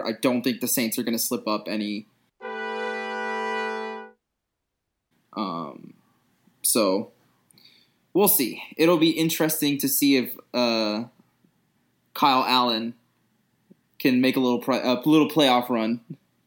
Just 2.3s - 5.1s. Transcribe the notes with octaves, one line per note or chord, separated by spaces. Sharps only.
A3 G4 A4 B4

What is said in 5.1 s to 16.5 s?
Um, so we'll see. It'll be interesting to see if uh, Kyle Allen can make a little a little playoff run.